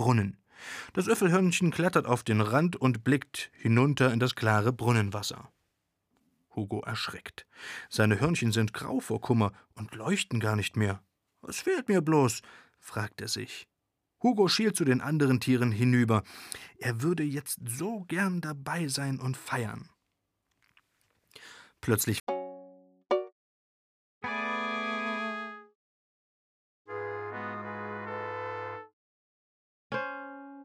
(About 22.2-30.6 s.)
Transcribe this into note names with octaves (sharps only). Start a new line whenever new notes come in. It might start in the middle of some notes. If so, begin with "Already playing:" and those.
F#3 C#4
F#4 A#4 D5
A3 B3 G#4 B4 D5 G#5 D6
G#2 F4 G#4 B4
G#3 B3 F#4 D#6
G#4 B4
A4 B4
C#4 C5